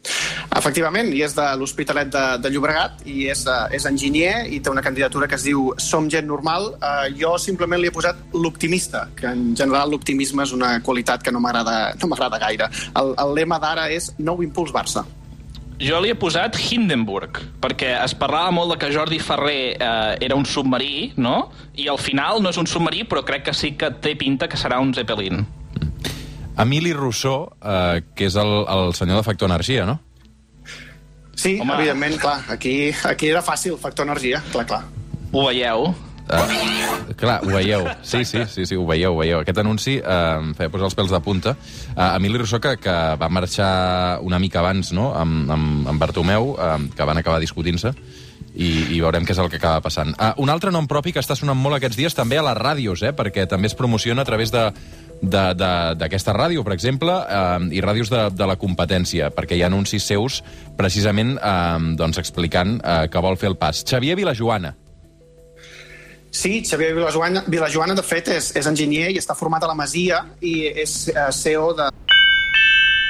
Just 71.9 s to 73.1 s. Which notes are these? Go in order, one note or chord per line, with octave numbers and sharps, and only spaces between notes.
G6 C#7 F#7
A6 E7 G7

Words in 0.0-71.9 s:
Efectivament, i és de l'Hospitalet de, de Llobregat, i és, uh, és enginyer, i té una candidatura que es diu Som gent normal. Uh, jo simplement li he posat l'optimista, que en general l'optimisme és una qualitat que no m'agrada no m'agrada gaire. El, el lema d'ara és Nou impuls Barça. Jo li he posat Hindenburg, perquè es parlava molt de que Jordi Ferrer eh, era un submarí, no? I al final no és un submarí, però crec que sí que té pinta que serà un Zeppelin. Emili Rousseau, eh, que és el, el senyor de Factor Energia, no? Sí, Home. Evidentment, clar, aquí, aquí era fàcil, factor energia, clar, clar. Ho veieu? Uh, clar, ho veieu. Sí, sí, sí, sí ho veieu, ho veieu. Aquest anunci eh, em feia posar els pèls de punta. Uh, Emili Rousseau, que, que va marxar una mica abans no? amb, amb, amb Bartomeu, eh, que van acabar discutint-se, i, i veurem què és el que acaba passant. Uh, un altre nom propi que està sonant molt aquests dies també a les ràdios, eh, perquè també es promociona a través de- d'aquesta ràdio, per exemple, eh, i ràdios de, de la competència, perquè hi ha anuncis seus precisament eh, doncs explicant eh, que vol fer el pas. Xavier Vilajoana. Sí, Xavier Vilajoana, Vilajoana de fet, és, és enginyer i està format a la Masia i és eh, CEO